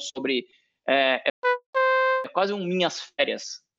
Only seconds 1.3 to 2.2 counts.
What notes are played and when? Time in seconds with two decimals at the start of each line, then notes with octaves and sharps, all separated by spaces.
1.43 B4
1.75 C5